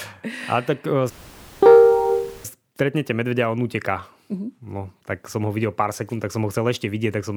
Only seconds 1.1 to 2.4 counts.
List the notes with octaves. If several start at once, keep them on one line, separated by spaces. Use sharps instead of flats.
G4 A#4